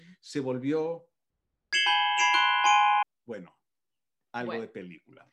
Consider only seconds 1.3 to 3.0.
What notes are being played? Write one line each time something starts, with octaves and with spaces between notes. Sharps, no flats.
G#6 C7 C#7 E7 F#7 G7
G#5 B5 G6 F#7 G7
B5 G#6 C7 D7 E7 F7
C6 F#6 D7 G7
G#5 C6 D7 D#7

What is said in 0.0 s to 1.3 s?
se volvió,